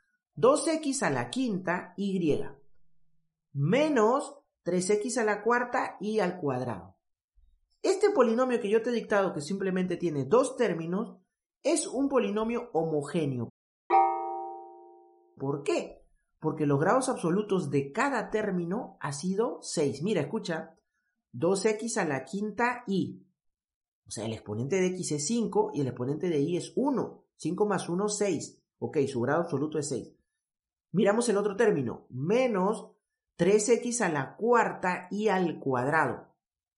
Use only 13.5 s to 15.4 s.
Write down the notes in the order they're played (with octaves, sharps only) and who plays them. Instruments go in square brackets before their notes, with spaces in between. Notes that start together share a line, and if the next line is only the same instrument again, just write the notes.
[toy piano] F4 G#4 A4 E5 G5 A#5